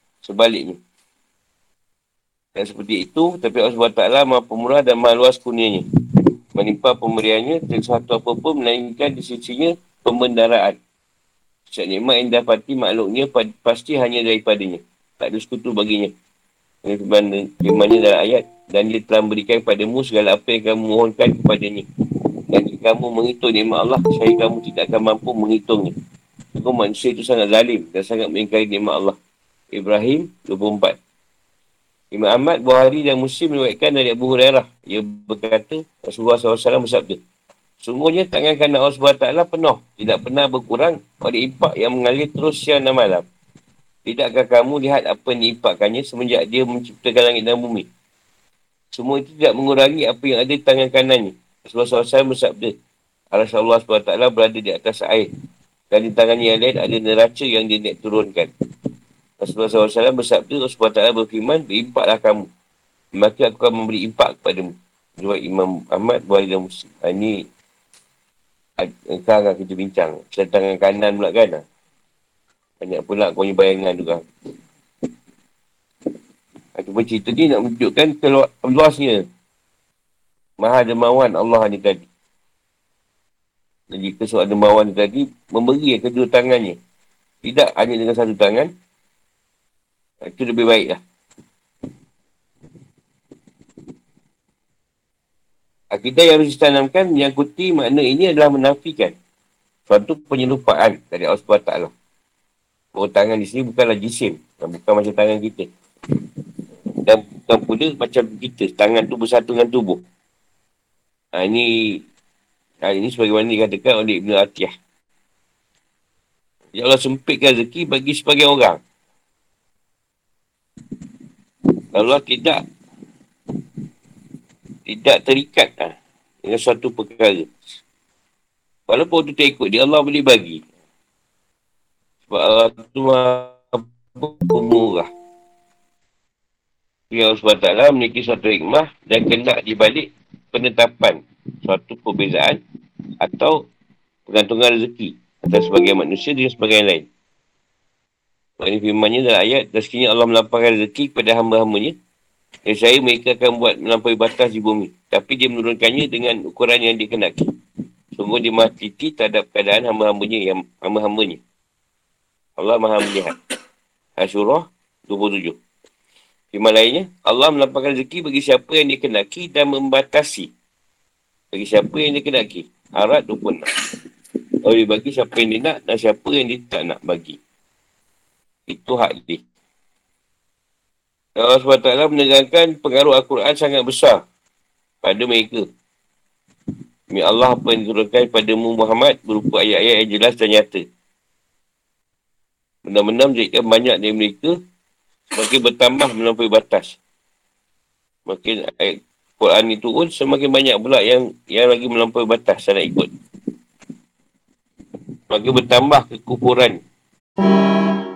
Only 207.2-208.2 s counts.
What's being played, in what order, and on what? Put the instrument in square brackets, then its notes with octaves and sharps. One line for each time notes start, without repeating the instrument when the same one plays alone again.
[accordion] D#3 E4 [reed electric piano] G3 [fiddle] C#4 A#4 [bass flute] F#4